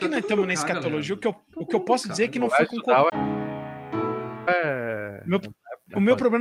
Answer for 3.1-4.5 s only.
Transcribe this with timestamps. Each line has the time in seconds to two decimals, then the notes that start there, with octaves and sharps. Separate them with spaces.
3.12 E2 C#3 G#3 D#4
3.92 B2 A3 E4